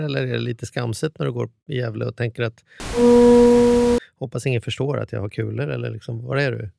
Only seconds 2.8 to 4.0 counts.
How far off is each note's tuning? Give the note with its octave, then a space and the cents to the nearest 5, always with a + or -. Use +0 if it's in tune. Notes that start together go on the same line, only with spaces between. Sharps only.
B3 -45